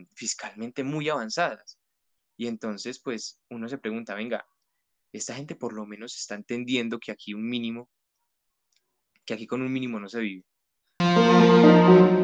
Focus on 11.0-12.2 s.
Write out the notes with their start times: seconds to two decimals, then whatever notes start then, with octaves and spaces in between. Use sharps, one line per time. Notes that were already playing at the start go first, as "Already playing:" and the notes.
Already playing: F3
11.16 A#3
11.40 A#3
11.64 D#4
11.88 F#3